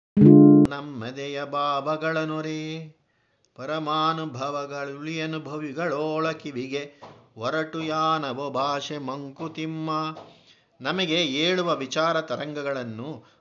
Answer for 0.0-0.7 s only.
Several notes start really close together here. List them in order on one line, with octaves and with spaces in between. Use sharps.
G#3 D3 F4